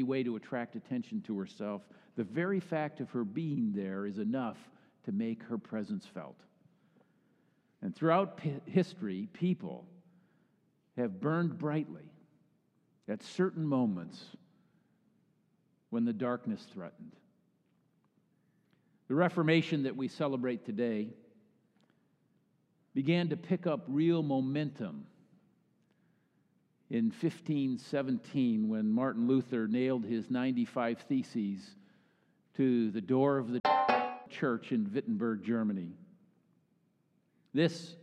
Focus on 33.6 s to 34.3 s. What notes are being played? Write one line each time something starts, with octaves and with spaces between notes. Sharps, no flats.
C4 D4
B3 C#4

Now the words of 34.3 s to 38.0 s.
church in Wittenberg, Germany. This